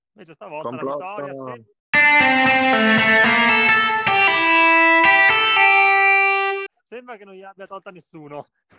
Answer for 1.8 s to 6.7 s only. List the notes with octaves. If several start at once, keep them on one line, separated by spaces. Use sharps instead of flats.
D4
C4
C4
A3
A3
A#3
A4
A4
G4
E4
G4
A4
G4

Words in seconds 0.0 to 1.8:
Invece stavolta Complotto. la vittoria se-